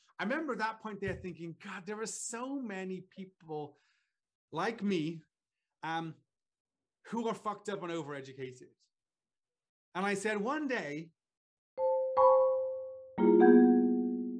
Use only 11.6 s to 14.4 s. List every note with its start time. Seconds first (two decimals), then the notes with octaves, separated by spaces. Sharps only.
11.78 C5 A5
12.17 C5 G#5 A5 B5 C#6
13.18 G3 A#3 E4 F4 G#4
13.40 B3 G#4 F#5 G6 G#6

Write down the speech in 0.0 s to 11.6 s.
I remember that point there thinking, God, there are so many people like me um, who are fucked up and overeducated. And I said, one day,